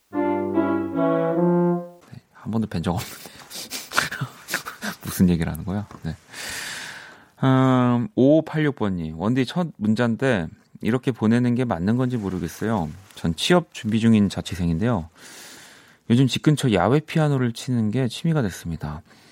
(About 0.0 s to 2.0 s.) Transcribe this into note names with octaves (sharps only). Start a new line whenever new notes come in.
G2 D4 F4
C#4 E4
E3 C#4 E4
F3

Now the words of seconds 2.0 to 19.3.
네. 한 번도 뵌 적 없는데 무슨 얘기를 하는 거야? 네. 음, 5586번님 원디 첫 문자인데 이렇게 보내는 게 맞는 건지 모르겠어요. 전 취업 준비 중인 자취생인데요. 요즘 집 근처 야외 피아노를 치는 게 취미가 됐습니다.